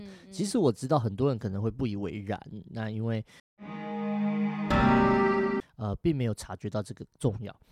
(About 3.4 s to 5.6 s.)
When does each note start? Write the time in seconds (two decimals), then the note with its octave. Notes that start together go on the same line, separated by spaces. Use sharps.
3.61 D#3 G#3
4.70 C3 F#3 G3 A#3 C4 G4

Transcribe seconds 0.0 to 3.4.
嗯嗯嗯、其实我知道很多人可能会不以为然，那因为